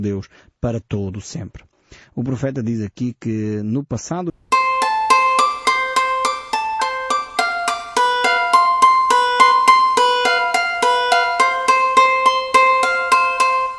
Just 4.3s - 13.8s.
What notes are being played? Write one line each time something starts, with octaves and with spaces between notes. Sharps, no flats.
C5
A5
C5
D6
C5
C5
D6
A5
C5
D6
F5
D6
B4
F5
C6
C6
B4
C6
C6
B4
F5
F5
B4
F5
C5
C5
C5
C6
C5
F5
C5
C5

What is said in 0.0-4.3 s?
Deus para todo sempre. O profeta diz aqui que no passado